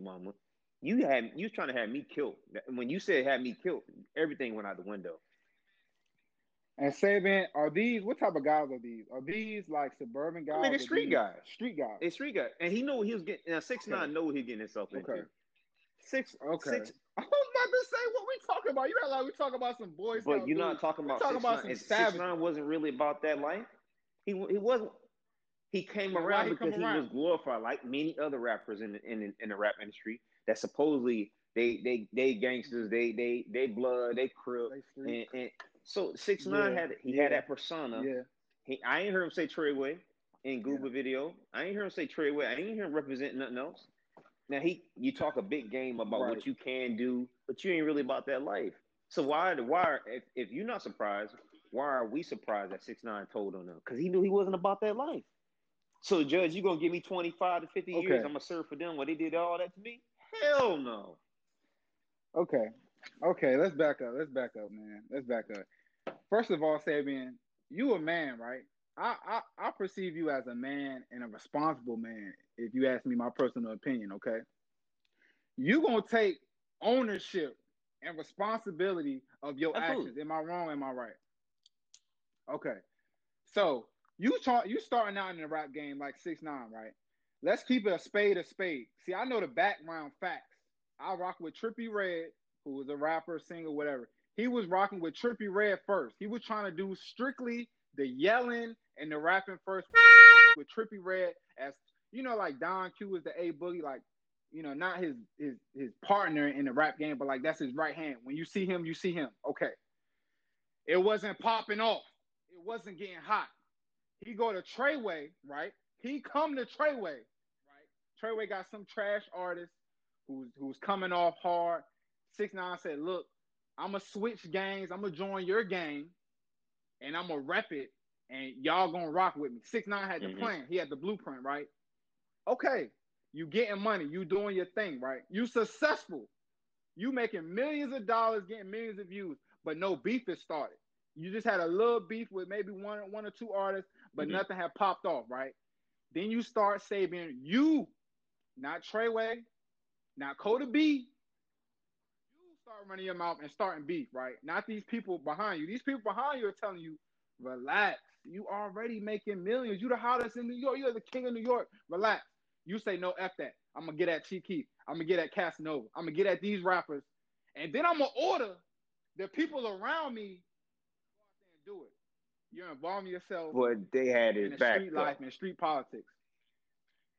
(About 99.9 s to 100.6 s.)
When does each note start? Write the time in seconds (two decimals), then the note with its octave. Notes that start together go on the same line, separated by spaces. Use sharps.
99.95 A#4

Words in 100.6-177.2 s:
with Trippie Redd as you know, like Don Q was the A Boogie, like you know, not his his his partner in the rap game, but like that's his right hand. When you see him, you see him. Okay. It wasn't popping off. It wasn't getting hot. He go to Treyway, right? He come to Treyway, right? Treyway got some trash artist who's who's coming off hard. Six nine said, "Look, I'm gonna switch gangs. I'm gonna join your gang, and I'm gonna rep it, and y'all gonna rock with me." Six nine had the Mhm. plan. He had the blueprint, right? Okay, you getting money. You doing your thing, right? You successful. You making millions of dollars, getting millions of views, but no beef is started. You just had a little beef with maybe one one or two artists, but Mhm. nothing had popped off, right? Then you start saving you, not Treyway, not Kooda B. You start running your mouth and starting beef, right? Not these people behind you. These people behind you are telling you, relax. You already making millions. You the hottest in New York. You're the king of New York. Relax. You say no F that. I'm gonna get at Keef. I'm gonna get at Casanova. I'm gonna get at these rappers. And then I'm gonna order the people around me go out there and do it. You're involving yourself But they had in his the back. street though. life and street politics.